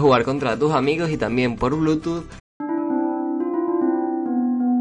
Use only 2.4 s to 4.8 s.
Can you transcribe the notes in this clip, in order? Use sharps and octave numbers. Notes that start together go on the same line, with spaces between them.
D4
E4
D4
C4
F4
E4
D4
C4
B3
B3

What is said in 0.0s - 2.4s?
jugar contra tus amigos y también por Bluetooth.